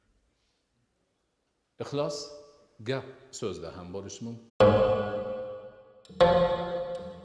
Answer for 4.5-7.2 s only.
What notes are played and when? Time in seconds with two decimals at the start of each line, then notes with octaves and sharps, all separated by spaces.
4.61 G#2
6.21 F3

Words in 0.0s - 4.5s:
Ixlos gap so'zda ham bo'lishi